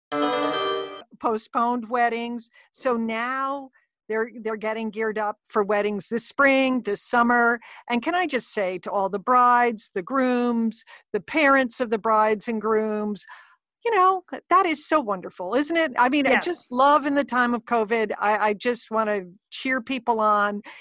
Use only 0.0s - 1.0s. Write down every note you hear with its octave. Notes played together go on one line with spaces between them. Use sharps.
D3
B3
D4
D#3
G4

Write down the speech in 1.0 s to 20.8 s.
postponed weddings, so now they're they're getting geared up for weddings this spring, this summer. And can I just say to all the brides, the grooms, the parents of the brides and grooms, you know, that is so wonderful, isn't it? I mean, I just love in the time of COVID. I, I just want to cheer people on,